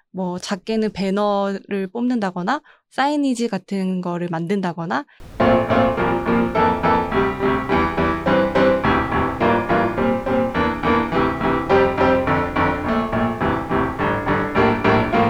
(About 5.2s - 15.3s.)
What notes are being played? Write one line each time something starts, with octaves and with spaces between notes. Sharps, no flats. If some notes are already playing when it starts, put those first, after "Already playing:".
A#1 A#2 A3 C4 F4
A#1 A#2 A3 C4 F4
C2 A#2 F3 A#3
C2 A#2 F3 A#3
F2 E3 A#3 E4 A4
F2 E3 A#3 E4 A4
D2 C3 G3
D2 C3 G3
E2 E3 G3
E2 E3 G3
G2 E3 G3 C4
G2 E3 G3 C4
E1 D2 C3 E3
E1 D2 C3 E3
A1 G2 E3 A#3 F4
A1 G2 E3 A#3 F4
A#2 G3 C4
A#2 G3 C4
E2 E3 A#3 D4
E2 E3 A#3 D4
D2 C3 E3
D2 C3 E3
F2 C3 G3 C4 G4
F2 C3 G3 C4 G4
G1 F2 D3
G1 F2 D3
A#1 A#2 A3
A#1 A#2 A3
E1 D2 C3 E3
E1 D2 C3 E3
A1 G2 D3
A1 G2 D3
A#1 A2 G3 A#3 D4
A#1 A2 G3 A#3 D4
A2 F3 A#3 F4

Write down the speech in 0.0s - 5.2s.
뭐 작게는 배너를 뽑는다거나 사이니지 같은 거를 만든다거나